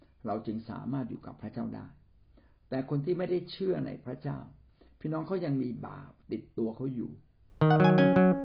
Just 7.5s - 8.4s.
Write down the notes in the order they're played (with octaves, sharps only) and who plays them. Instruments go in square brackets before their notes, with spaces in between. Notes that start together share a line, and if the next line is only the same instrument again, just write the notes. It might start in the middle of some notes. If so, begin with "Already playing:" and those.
[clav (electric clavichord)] D#3
F#5
F#3 G#5
C#4 G#5
F#3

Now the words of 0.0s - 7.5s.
เราจึงสามารถอยู่กับพระเจ้าได้แต่คนที่ไม่ได้เชื่อในพระเจ้าพี่น้องเขายังมีบาปติดตัวเขาอยู่